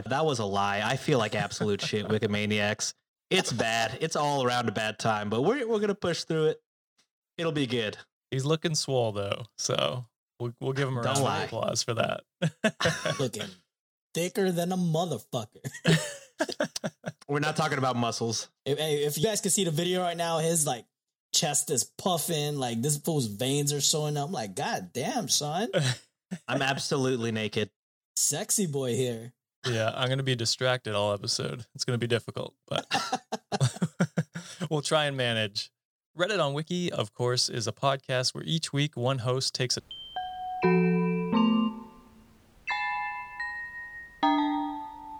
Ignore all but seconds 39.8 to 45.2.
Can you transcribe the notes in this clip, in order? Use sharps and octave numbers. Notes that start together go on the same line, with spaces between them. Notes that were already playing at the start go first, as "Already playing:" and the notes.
G7
F#5
F3 F#4 A4 B5 D7 E7
A3 B3 A5 C6 D6 F7
G#5 B5 A6 C7 E7
A#6
D4 G5 A#5
A5